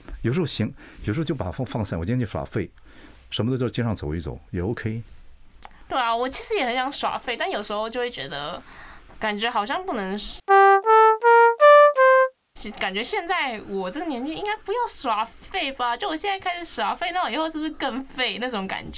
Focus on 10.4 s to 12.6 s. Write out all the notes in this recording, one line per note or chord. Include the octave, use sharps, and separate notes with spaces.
G4
A4
A#4
D5
C5